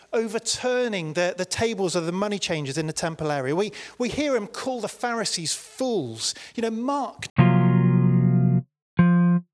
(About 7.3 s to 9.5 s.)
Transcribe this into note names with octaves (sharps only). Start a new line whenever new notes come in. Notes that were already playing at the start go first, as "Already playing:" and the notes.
C3 F3 F#3 A#3 F4
F3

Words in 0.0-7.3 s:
overturning the, the tables of the money changers in the temple area. We, we hear him call the Pharisees fools. You know, Mark